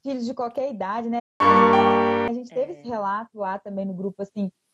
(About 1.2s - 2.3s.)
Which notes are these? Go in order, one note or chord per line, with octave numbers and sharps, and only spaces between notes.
G2 G3 A#3 C#6
C#6
G5